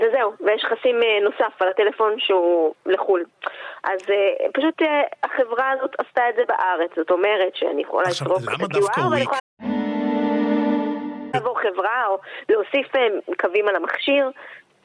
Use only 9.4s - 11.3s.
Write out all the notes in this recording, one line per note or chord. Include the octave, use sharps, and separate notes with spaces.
G#3 A3 B3 D4 A4 A#4